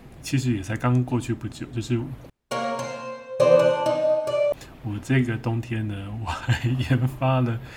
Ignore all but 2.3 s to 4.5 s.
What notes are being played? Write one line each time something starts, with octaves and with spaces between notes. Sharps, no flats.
A#3 A#4 C#5
C5
E3 B3 D4 C5
D4
D#4
D5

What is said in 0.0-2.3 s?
其实也才刚过去不久，就是